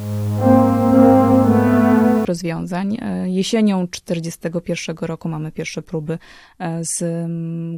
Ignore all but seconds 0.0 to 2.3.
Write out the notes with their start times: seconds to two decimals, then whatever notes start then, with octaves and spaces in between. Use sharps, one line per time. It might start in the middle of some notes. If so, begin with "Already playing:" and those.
Already playing: G#2
0.40 A#3 C4
0.92 G#2 A#3 C4
1.45 A3 B3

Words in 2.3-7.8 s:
rozwiązań. E, jesienią 1941 roku mamy pierwsze próby e, z mm,